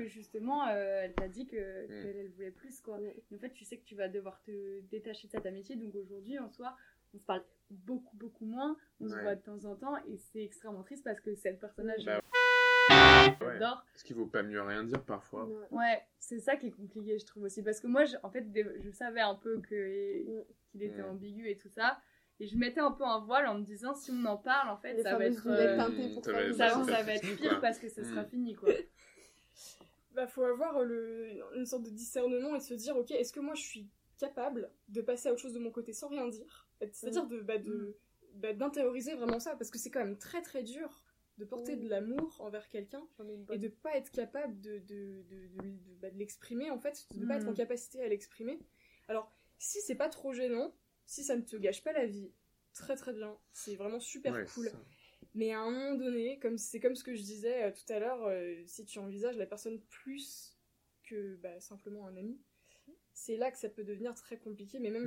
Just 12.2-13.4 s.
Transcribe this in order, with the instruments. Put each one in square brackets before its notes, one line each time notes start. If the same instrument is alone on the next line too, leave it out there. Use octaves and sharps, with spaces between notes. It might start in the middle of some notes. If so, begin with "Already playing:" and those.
[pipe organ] B4
[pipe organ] D2 F#4 [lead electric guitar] C#3 G4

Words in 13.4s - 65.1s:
ouais. l'adore. Parce qu'il vaut pas mieux rien dire parfois. Ouais. Ouais, c'est ça qui est compliqué, je trouve aussi. Parce que moi, je- en fait, je savais un peu que, Mm. qu'il était Mm. ambigu et tout ça. Et je mettais un peu un voile en me disant, si on en parle, en fait, Les ça va être, euh, pour ça va- le ça, ça genre. va ça va être fini, pire quoi. parce que ça sera Mm. fini, quoi. Bah, faut avoir le, une sorte de discernement et se dire, ok, est-ce que moi je suis capable de passer à autre chose de mon côté sans rien dire? C'est-à-dire de, bah, de, bah, d'intérioriser vraiment ça, parce que c'est quand même très très dur de porter Mm. de l'amour envers quelqu'un et de pas être capable de, de, de, de, de- bah, de l'exprimer en fait, de pas Mm. être en capacité à l'exprimer. Alors, si c'est pas trop gênant, si ça ne te gâche pas la vie, très très bien, c'est vraiment super Ouais, cool. ça. Mais à un moment donné, comme c'est comme ce que je disais euh, tout à l'heure, euh, si tu envisages la personne plus que bah, simplement un ami, c'est là que ça peut devenir très compliqué, mais même Mm.